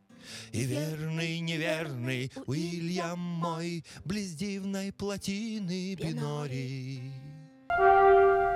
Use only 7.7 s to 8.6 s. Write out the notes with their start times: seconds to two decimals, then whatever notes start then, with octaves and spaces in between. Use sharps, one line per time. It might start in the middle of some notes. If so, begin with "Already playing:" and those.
Already playing: F5
7.79 G4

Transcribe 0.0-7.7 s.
И верный, неверный Уильям мой Близ дивной плотины Бинори.